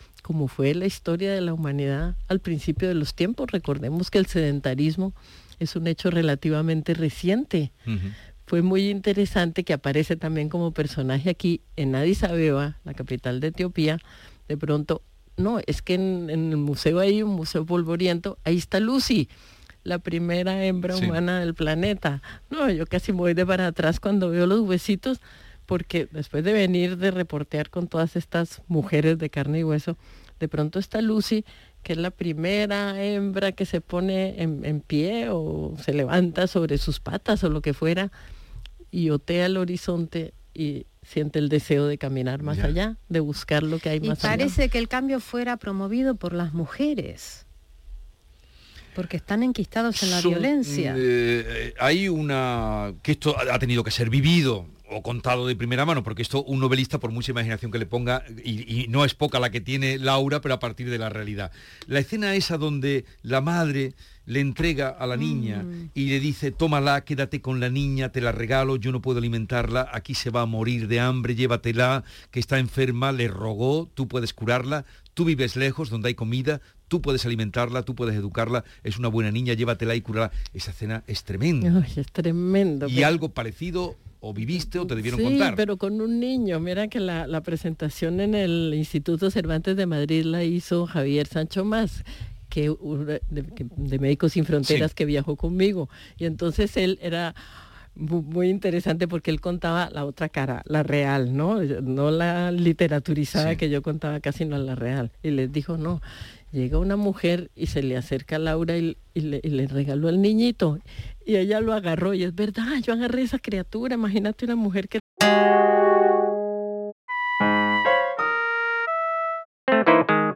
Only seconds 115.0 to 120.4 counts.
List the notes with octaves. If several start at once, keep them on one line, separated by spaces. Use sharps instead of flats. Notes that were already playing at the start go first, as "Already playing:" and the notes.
G#3 F#4 G4
B5
G#2
C5 C#5 F5
A#4 D#6
E5
A3 C4
E3 A#3 D#4 E4 B4 C5
D#3 G#3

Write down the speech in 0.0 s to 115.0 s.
como fue la historia de la humanidad al principio de los tiempos. Recordemos que el sedentarismo es un hecho relativamente reciente. Fue muy interesante que aparece también como personaje aquí en Addis Abeba, la capital de Etiopía. De pronto, no, es que en, en el museo hay un museo polvoriento, ahí está Lucy, la primera hembra Sí. humana del planeta. No, yo casi me voy de para atrás cuando veo los huesitos, porque después de venir de reportear con todas estas mujeres de carne y hueso, de pronto está Lucy, que es la primera hembra que se pone en, en pie o se levanta sobre sus patas o lo que fuera y otea el horizonte y siente el deseo de caminar más Ya. allá, de buscar lo que hay Y más allá. parece que el cambio fuera promovido por las mujeres, porque están enquistados en la Son, violencia. eh, hay una que esto ha ha tenido que ser vivido o contado de primera mano, porque esto un novelista, por mucha imaginación que le ponga, y, y no es poca la que tiene Laura, pero a partir de la realidad. La escena esa donde la madre le entrega a la niña y le dice, tómala, quédate con la niña, te la regalo, yo no puedo alimentarla, aquí se va a morir de hambre, llévatela, que está enferma, le rogó, tú puedes curarla, tú vives lejos, donde hay comida, tú puedes alimentarla, tú puedes educarla, es una buena niña, llévatela y curarla. Esa escena es tremenda. Es tremendo. Y pero- algo parecido o viviste o te debieron sí, contar. pero con un niño. Mira que la, la presentación en el Instituto Cervantes de Madrid la hizo Javier Sancho Más, que, de, Médicos Sin Fronteras Sí. que viajó conmigo. Y entonces él era mu- muy interesante porque él contaba la otra cara, la real, ¿no? No la literaturizada Sí. que yo contaba casi, no la real. Y les dijo, no, llega una mujer y se le acerca a Laura y, y le, y le regaló al niñito. Y ella lo agarró y es verdad, yo agarré esa criatura, imagínate una mujer que